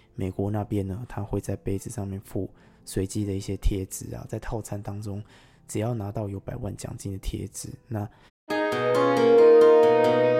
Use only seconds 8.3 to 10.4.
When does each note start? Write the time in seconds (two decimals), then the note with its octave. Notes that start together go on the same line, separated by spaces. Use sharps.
8.49 D#4 G#4
8.72 B2
8.94 C#4 F4
9.17 A#3
9.38 D#4 F4
9.61 F4
9.83 B2
10.04 B2